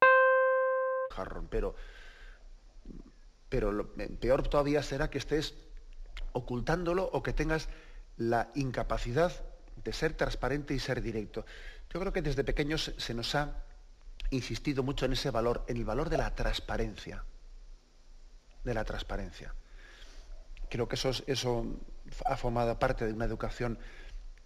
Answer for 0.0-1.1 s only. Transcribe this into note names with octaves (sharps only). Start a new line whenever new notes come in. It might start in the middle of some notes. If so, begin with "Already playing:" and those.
C5